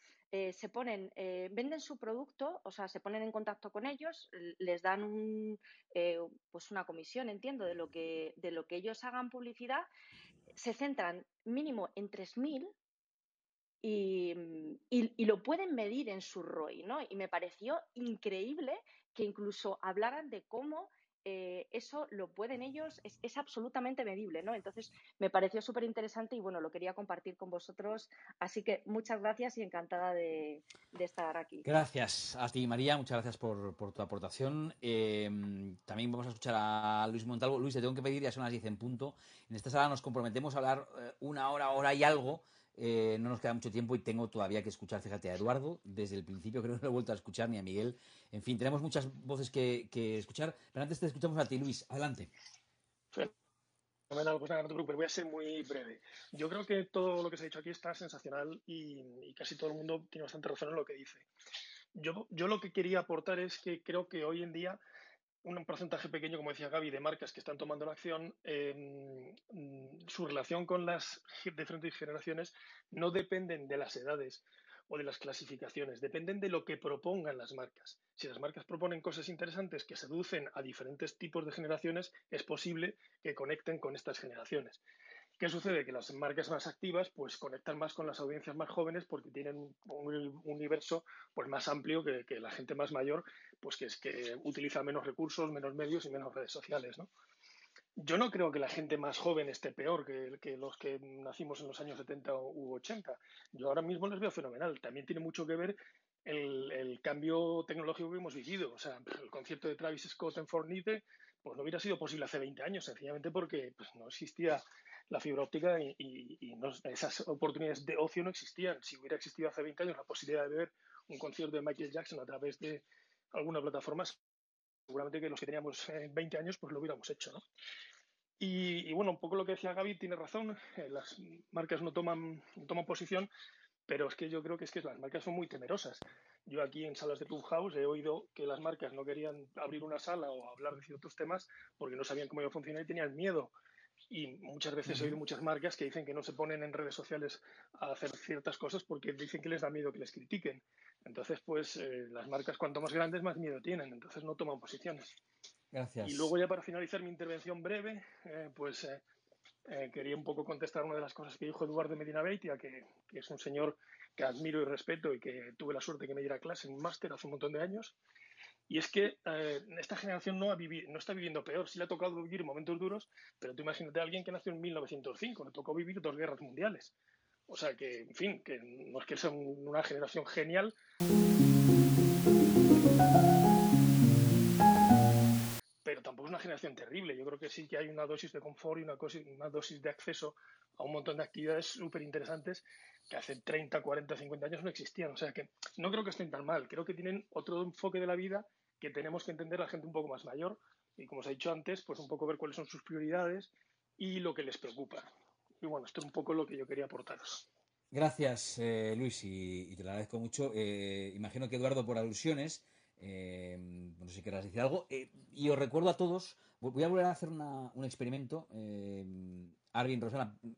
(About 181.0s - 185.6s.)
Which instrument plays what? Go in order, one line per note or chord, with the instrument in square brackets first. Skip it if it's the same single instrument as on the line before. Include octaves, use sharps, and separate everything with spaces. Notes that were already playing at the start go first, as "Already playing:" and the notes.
Already playing: [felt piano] F3
G#3
C#3
C3 F4
F3 F4
G#3 F4
D#4
C3 F4
D#4
C#3 C#5
F#5
F3 F5
F#5
G#3 G#5
C#3
A#2
F3
G#3 G#5
G#5
A#2 F#5